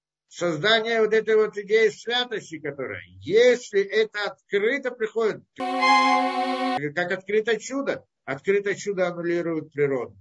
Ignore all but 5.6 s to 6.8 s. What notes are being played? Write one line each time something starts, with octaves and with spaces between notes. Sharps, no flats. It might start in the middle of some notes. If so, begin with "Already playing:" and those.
Already playing: C4 F#4
G#5 C6